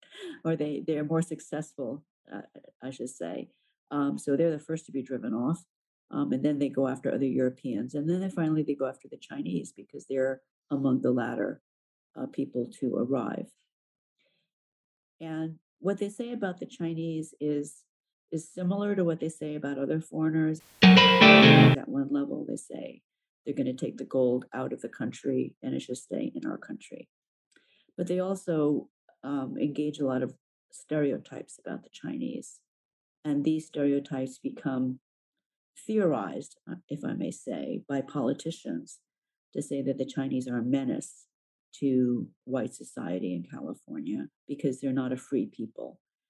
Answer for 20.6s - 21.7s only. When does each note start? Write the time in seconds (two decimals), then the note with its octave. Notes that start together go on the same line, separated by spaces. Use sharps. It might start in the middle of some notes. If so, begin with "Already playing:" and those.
20.83 F#3 A#4
20.97 A#4 C5 B5
21.21 D3 A3 D4 E4 G4
21.42 C3 D#3 G#3 A3 C4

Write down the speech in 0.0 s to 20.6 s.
or they they're more successful, uh, I should say. Um, so they're the first to be driven off, um, and then they go after other Europeans, and then finally they go after the Chinese because they're among the latter uh, people to arrive. And what they say about the Chinese is is similar to what they say about other foreigners.